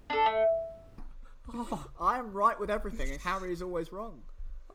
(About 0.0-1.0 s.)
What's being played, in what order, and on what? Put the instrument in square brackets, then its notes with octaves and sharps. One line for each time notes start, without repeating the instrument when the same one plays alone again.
[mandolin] D4 A4
A3